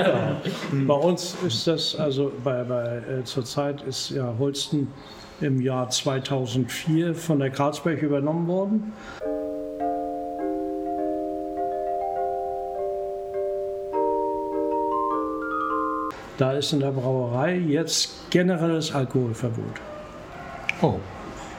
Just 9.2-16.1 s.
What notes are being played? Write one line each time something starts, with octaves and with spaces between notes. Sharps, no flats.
D4 A4 C5 D#5
D4 A4 C5 F5
D#4 G4 C5
F5
D#4 G4 C5 D#5
G4 C5 F5
D#5
F5
G5
G4 C5 F5
G4 D5
G4 D5
D#4 G4 A#4 D5 A#5
D#4 G4 A#4 D5
A#5
C6
D#4 A4 C5 D6
F6
D#6
D6
D#4 A4 C5 C6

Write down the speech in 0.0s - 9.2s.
Bei uns ist das, also bei, bei äh, zurzeit ist ja Holsten im Jahr 2004 von der Karlsberg übernommen worden.